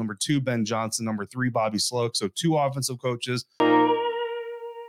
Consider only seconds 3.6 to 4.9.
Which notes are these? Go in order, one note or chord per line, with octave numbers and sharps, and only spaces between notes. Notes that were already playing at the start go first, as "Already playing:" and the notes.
Already playing: A#2 F3 A#3 D#4 A#4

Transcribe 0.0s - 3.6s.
Number two, Ben Johnson. Number three, Bobby Slowik. So two offensive coaches,